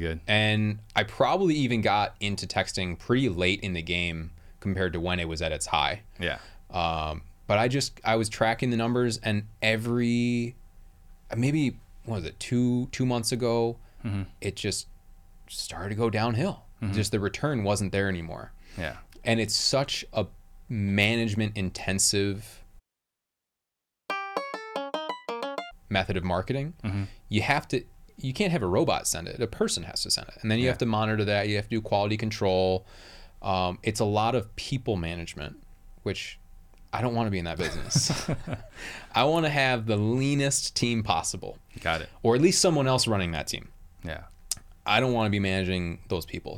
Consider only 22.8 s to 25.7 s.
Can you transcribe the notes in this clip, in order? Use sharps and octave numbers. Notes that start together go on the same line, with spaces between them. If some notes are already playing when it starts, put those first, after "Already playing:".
G4
C#5
A4
C#4
D#4
B5
A#3
C#4
F5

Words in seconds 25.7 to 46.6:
method of marketing Mm-hmm. you have to you can't have a robot send it a person has to send it and then you Yeah. have to monitor that you have to do quality control um, it's a lot of people management which i don't want to be in that business i want to have the leanest team possible Got it. or at least someone else running that team Yeah. I don't want to be managing those people.